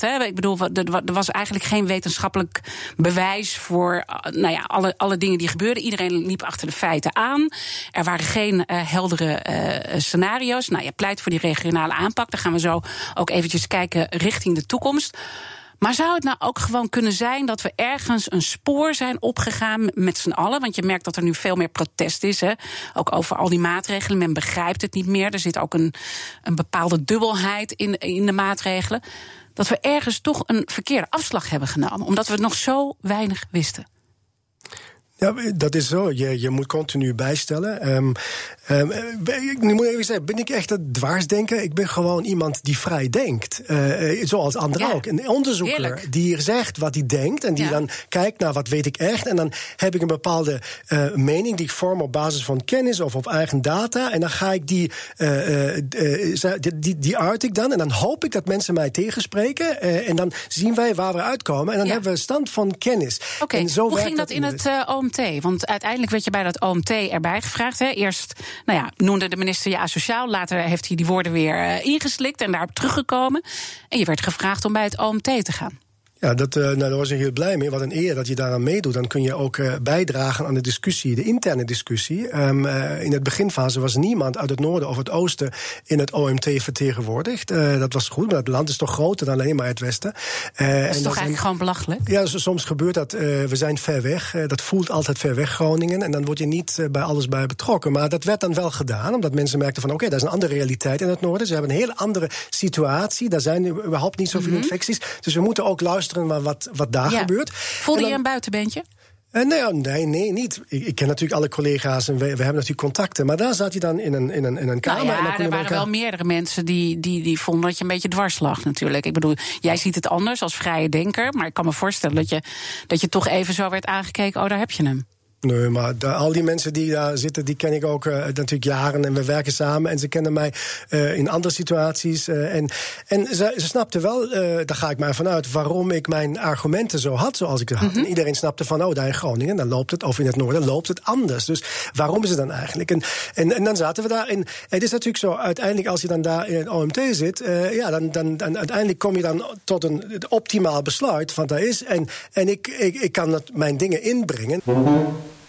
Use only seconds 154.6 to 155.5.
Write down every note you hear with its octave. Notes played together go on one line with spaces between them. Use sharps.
B2
C3
D3
D#3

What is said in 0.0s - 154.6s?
Hè? Ik bedoel, er was eigenlijk geen wetenschappelijk bewijs voor nou ja, alle, alle dingen die gebeurden. Iedereen liep achter de feiten aan. Er waren geen uh, heldere uh, scenario's. Nou, je pleit voor die regionale aanpak. Daar gaan we zo ook eventjes kijken richting de toekomst. Maar zou het nou ook gewoon kunnen zijn dat we ergens een spoor zijn opgegaan met z'n allen? Want je merkt dat er nu veel meer protest is, hè? ook over al die maatregelen. Men begrijpt het niet meer. Er zit ook een, een bepaalde dubbelheid in, in de maatregelen dat we ergens toch een verkeerde afslag hebben genomen, omdat we nog zo weinig wisten. Ja, dat is zo. Je, je moet continu bijstellen. Um, um, ik moet even zeggen, ben ik echt het dwarsdenken? Ik ben gewoon iemand die vrij denkt. Uh, zoals anderen ja. ook. Een onderzoeker Heerlijk. die zegt wat hij denkt... en die ja. dan kijkt naar wat weet ik echt... en dan heb ik een bepaalde uh, mening die ik vorm op basis van kennis... of op eigen data. En dan ga ik die, uh, die, die, die uit ik dan... en dan hoop ik dat mensen mij tegenspreken... en dan zien wij waar we uitkomen... en dan ja. hebben we stand van kennis. Oké, okay. hoe ging dat in het OMT? Want uiteindelijk werd je bij dat OMT erbij gevraagd. Hè? Eerst nou ja, noemde de minister je asociaal. Later heeft hij die woorden weer uh, ingeslikt en daarop teruggekomen. En je werd gevraagd om bij het OMT te gaan. Ja, dat, uh, nou, daar was ik heel blij mee. Wat een eer dat je daaraan meedoet. Dan kun je ook uh, bijdragen aan de discussie, de interne discussie. Um, uh, in het beginfase was niemand uit het noorden of het oosten in het OMT vertegenwoordigd. dat was goed, maar het land is toch groter dan alleen maar het westen. dat is en toch eigenlijk gewoon belachelijk? Ja, soms gebeurt dat. we zijn ver weg. dat voelt altijd ver weg, Groningen. En dan word je niet bij alles bij betrokken. Maar dat werd dan wel gedaan, omdat mensen merkten van... oké, okay, dat is een andere realiteit in het noorden. Ze hebben een hele andere situatie. Daar zijn überhaupt niet zoveel mm -hmm. infecties. Dus we moeten ook luisteren maar wat, wat daar gebeurt. Voelde je een buitenbeentje? Uh, nee, nee, nee, niet. Ik, ik, ken natuurlijk alle collega's en we, we, hebben natuurlijk contacten. Maar daar zat je dan in een, in een, in een kamer. Nou ja, en er waren wel meerdere mensen die, die, die vonden dat je een beetje dwars lag natuurlijk. Ik bedoel, jij ziet het anders als vrije denker. Maar ik kan me voorstellen dat je, dat je toch even zo werd aangekeken. Oh, daar heb je hem. Nee, maar de, al die mensen die daar zitten, die ken ik ook uh, natuurlijk jaren. En we werken samen en ze kennen mij uh, in andere situaties. Uh, en en ze, ze snapten wel, daar ga ik maar vanuit, waarom ik mijn argumenten zo had zoals ik ze had. Mm -hmm. En iedereen snapte van, oh, daar in Groningen, dan loopt het, of in het noorden, loopt het anders. Dus waarom is het dan eigenlijk? En, en, en dan zaten we daar. En het is natuurlijk zo, uiteindelijk als je dan daar in het OMT zit, ja, dan, dan, dan uiteindelijk kom je dan tot een optimaal besluit van daar is. En, en ik, ik, ik kan dat, mijn dingen inbrengen.